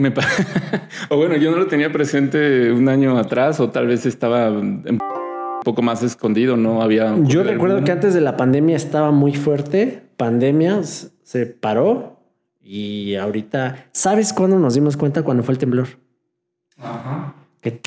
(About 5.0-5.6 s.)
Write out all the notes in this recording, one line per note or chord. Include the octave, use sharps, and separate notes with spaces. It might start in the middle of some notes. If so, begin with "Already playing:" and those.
Already playing: D4 G4
C5
F4 A#4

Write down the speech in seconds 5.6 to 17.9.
poco más escondido, no había... Yo recuerdo que antes de la pandemia estaba muy fuerte, pandemia se paró y ahorita, ¿sabes cuándo nos dimos cuenta cuando fue el temblor? Ajá. Que